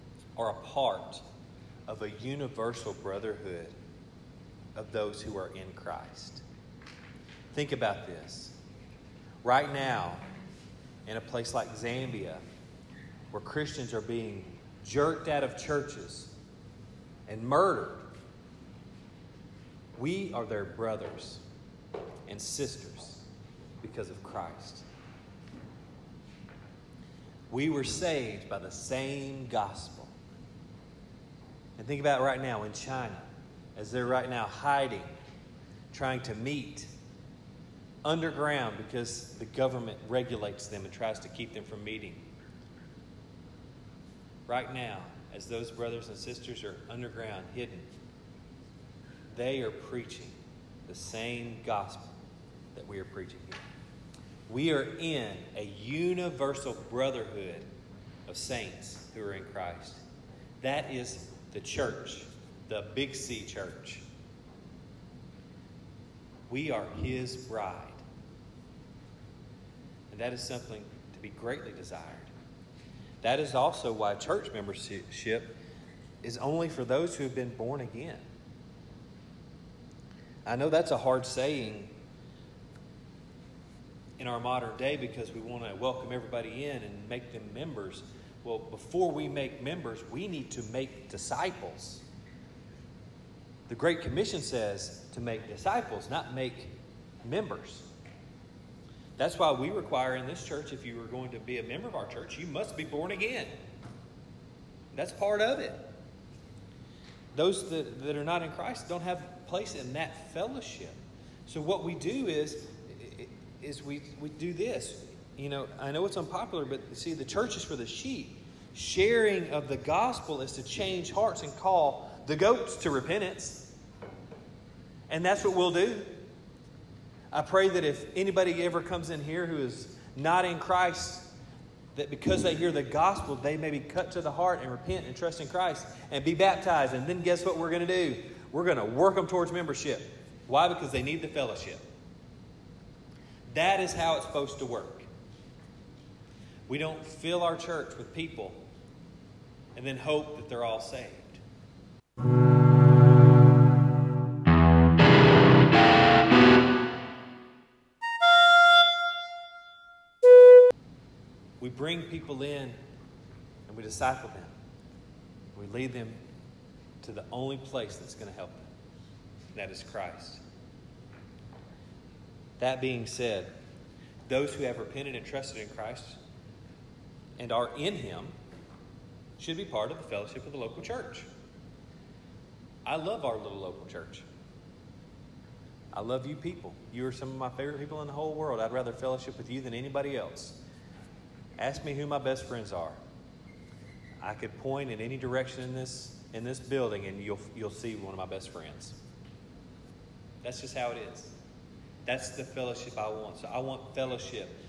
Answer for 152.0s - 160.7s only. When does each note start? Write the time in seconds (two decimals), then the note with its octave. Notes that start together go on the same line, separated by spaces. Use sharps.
152.21 B2 D3
154.47 E2
154.99 C3 E3 G3 D4 G#4
155.73 E4 A4 F5 G5
156.31 B3 F#4 G4
158.02 A#5
158.21 F5
160.23 B4